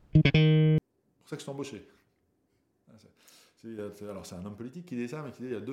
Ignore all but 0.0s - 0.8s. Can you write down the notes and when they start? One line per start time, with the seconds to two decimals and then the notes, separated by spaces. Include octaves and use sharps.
0.15 D#3
0.25 C#3
0.34 D#3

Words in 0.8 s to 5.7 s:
C'est pour ça que je t'ai embauché. alors c'est un homme politique qui dit ça, mais qui dit il y a deux